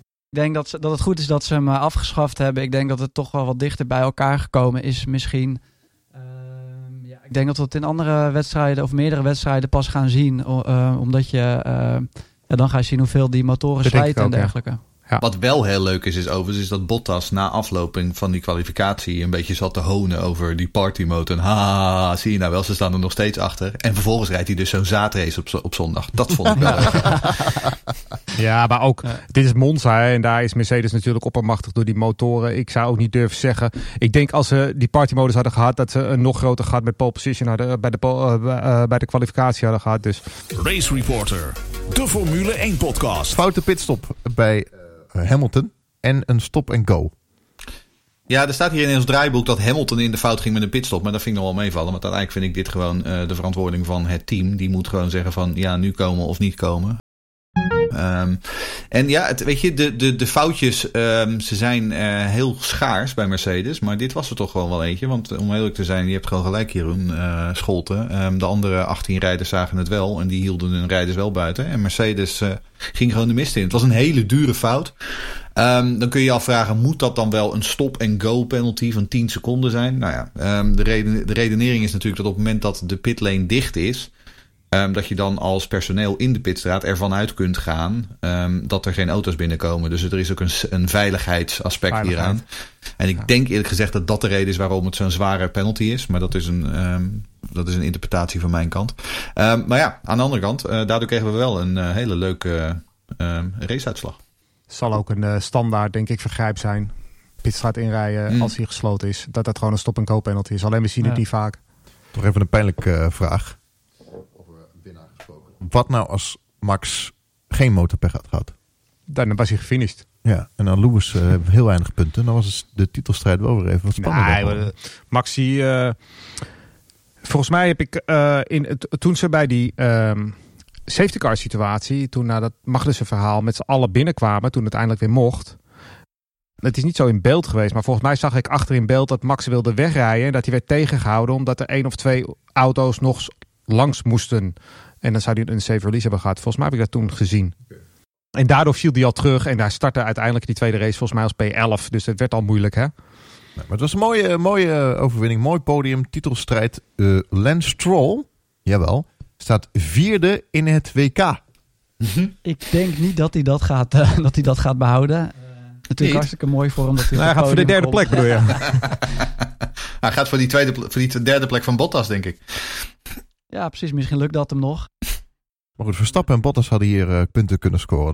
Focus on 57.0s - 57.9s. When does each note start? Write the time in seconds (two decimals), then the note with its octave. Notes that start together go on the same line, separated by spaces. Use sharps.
57.56 D#1 F3 F#3 G#5
57.71 F1 B1 E2 A#4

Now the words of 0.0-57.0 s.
Ik denk dat, ze, dat het goed is dat ze hem eh, afgeschaft hebben. Ik denk dat het toch wel wat dichter bij elkaar gekomen is misschien. Ehm, ja, ik denk dat we het in andere wedstrijden of meerdere wedstrijden pas gaan zien. eh, omdat je, eh, ja, dan ga je zien hoeveel die motoren slijten en ja. Ja. Wat wel heel leuk is, is overigens, is dat Bottas na afloping van die kwalificatie een beetje zat te honen over die party mode. En ha, zie je nou wel, ze staan er nog steeds achter. En vervolgens rijdt hij dus zo'n zaadrace op, op zondag. Dat vond ik wel leuk. Ja, maar ook, Ja. dit is Monza hè, en daar is Mercedes natuurlijk oppermachtig door die motoren. Ik zou ook niet durven zeggen. Ik denk als ze die partymodus hadden gehad, dat ze een nog groter gat met pole position hadden, eh, bij de, pole- eh, bij- eh, bij de kwalificatie hadden gehad. Dus Race Reporter, de Formule 1 podcast. Foute pitstop bij Hamilton en een stop en go. Ja, er staat hier in ons draaiboek dat Hamilton in de fout ging met een pitstop. Maar dat vind ik nog wel meevallen. Want uiteindelijk vind ik dit gewoon eh, de verantwoording van het team. Die moet gewoon zeggen van ja, nu komen of niet komen.